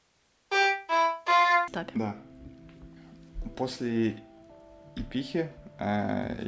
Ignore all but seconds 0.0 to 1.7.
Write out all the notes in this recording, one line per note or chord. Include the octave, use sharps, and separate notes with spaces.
G4
E4
F4